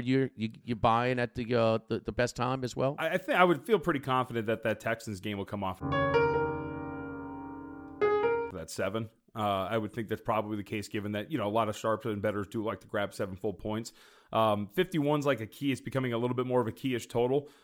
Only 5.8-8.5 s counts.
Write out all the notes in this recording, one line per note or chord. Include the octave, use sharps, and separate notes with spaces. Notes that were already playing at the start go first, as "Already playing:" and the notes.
Already playing: F1 D#2 C#3
C#5
A#4
A#4
G#4
A#4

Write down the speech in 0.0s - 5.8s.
you're you, you're buying at the, uh, the the best time as well? I, I think I would feel pretty confident that that Texans game will come off